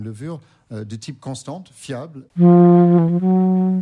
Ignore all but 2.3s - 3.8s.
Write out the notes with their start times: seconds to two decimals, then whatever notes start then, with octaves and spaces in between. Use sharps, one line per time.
2.37 F3
2.98 E3
3.09 F3
3.21 F#3